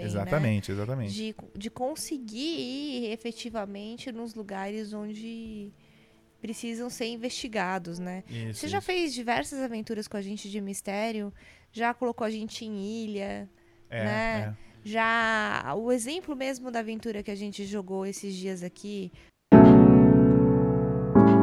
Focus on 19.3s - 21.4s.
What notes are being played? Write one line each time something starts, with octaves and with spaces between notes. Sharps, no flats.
C#2 B2 F#3 A3 C#4
A2 G3 C#4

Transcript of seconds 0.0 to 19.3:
Né? Exatamente, né? exatamente. De, de conseguir ir efetivamente nos lugares onde precisam ser investigados, né? Isso, Você já isso. fez diversas aventuras com a gente de mistério, já colocou a gente em ilha, é, né? É. Já o exemplo mesmo da aventura que a gente jogou esses dias aqui